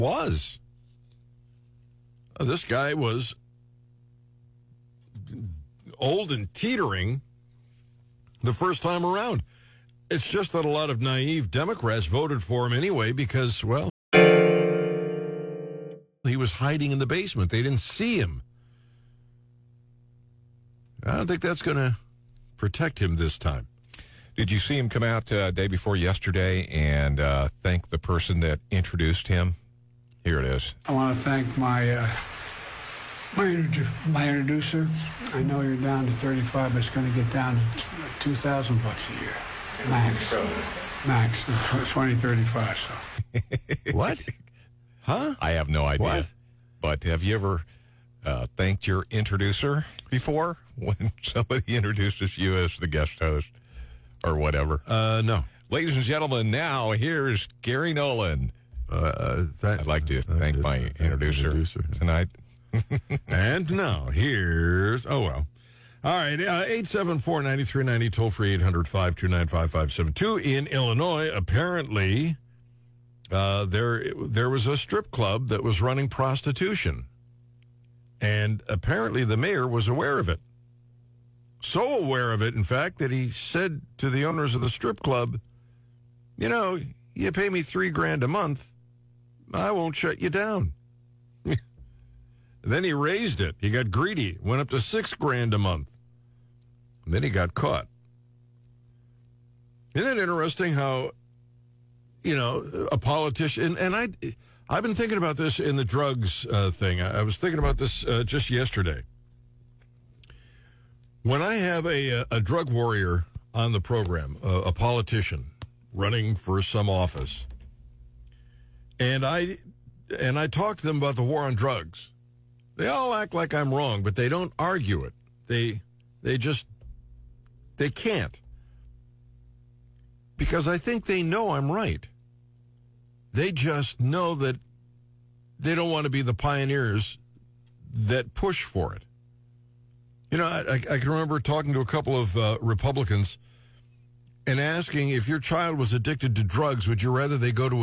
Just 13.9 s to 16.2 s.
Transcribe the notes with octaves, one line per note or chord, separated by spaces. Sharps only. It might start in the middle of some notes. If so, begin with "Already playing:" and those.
D3 D#3 F3 F4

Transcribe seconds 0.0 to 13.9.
was. Uh, this guy was old and teetering the first time around. It's just that a lot of naive Democrats voted for him anyway because, well,